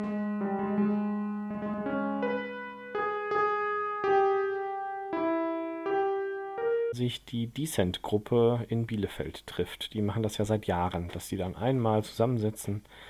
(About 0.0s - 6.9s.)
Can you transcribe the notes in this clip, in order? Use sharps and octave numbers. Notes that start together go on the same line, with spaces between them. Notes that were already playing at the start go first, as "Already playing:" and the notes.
Already playing: G#3
G3
G#3
G#3
G#3
G#3
G#3
C#4
B4
G#4
G#4
G4
E4
G4
A#4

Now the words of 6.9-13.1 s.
sich die Decent-Gruppe in Bielefeld trifft. Die machen das ja seit Jahren, dass die dann einmal zusammensetzen